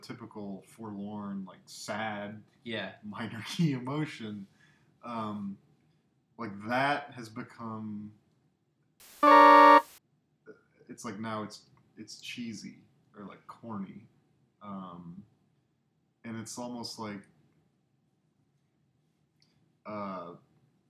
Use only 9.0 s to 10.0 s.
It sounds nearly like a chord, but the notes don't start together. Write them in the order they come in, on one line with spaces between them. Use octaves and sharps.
D4 C#5 A#4